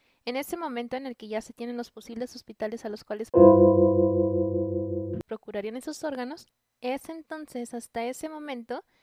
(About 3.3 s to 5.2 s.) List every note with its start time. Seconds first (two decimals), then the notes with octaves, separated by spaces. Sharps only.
3.34 G2 E4 F4 B4 C5